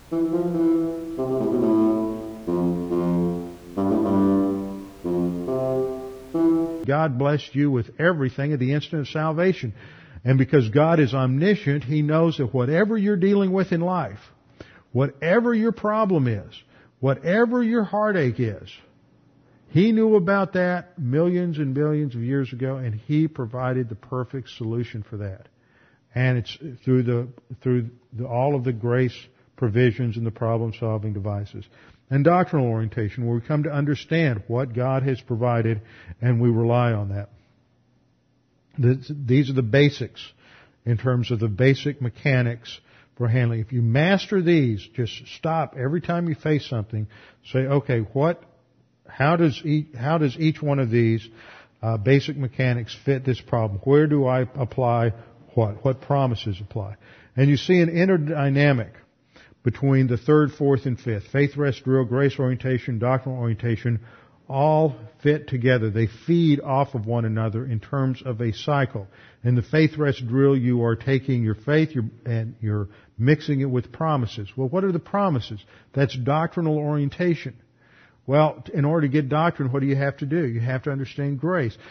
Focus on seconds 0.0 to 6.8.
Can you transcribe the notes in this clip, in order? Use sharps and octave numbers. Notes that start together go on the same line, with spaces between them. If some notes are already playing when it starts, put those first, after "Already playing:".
E3
F3
E3
C3
C3
A2
B2
A2
F2
F2
G2
A2
G2
F2
C3
E3